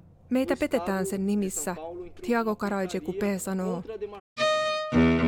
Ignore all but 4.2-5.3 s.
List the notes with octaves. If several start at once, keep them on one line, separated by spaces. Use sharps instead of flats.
D#5
E2